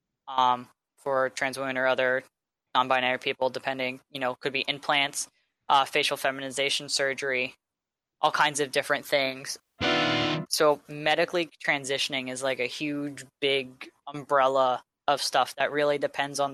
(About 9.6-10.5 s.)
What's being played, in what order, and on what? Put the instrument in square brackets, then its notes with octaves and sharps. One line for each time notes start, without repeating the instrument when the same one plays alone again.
[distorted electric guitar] D#3 F#5 [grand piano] B3 D4 [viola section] F4 E5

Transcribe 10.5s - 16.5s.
So medically transitioning is like a huge, big umbrella of stuff that really depends on